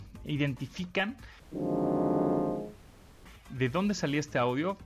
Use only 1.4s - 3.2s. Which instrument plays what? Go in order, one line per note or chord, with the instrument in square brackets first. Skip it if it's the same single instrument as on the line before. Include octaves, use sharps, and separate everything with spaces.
[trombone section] F2 D3 D#3 F3 F#3 G#3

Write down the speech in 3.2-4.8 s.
de dónde salía este audio.